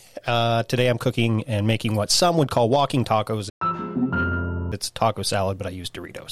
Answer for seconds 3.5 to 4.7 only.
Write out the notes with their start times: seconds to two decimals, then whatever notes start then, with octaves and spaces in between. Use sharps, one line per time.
3.61 F3 E6
3.79 G#3
3.96 C3
4.12 F2 F6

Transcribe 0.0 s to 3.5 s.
uh, today I'm cooking and making what some would call walking tacos.